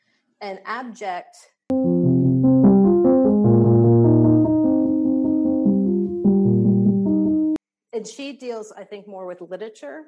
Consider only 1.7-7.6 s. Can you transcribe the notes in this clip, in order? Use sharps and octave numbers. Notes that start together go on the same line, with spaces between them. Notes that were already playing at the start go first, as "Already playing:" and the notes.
Already playing: C4
F3
C3
C3
C4
G3
F4
C4
G#3
A#2
A#2
A#2
D#4
D#4
D#4
C4
D#4
C4
D#4
C4
G3
F4
F4
G3
A#2
G3
G3
D#4
D#4